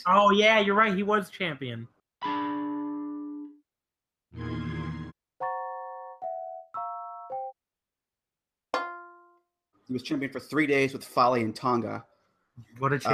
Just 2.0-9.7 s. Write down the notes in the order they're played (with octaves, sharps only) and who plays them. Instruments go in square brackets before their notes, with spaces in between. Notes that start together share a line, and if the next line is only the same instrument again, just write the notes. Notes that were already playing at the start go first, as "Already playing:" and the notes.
[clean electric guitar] D4 G#4 B5
[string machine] E2 A#2 D#3 C6 G#6
[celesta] C5 F#5 A#5 C#6 A6
E5 F#5
F5 A#5 C#6 E6
C5 G5
[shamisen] F4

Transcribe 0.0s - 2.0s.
Oh yeah, you're right. He was champion.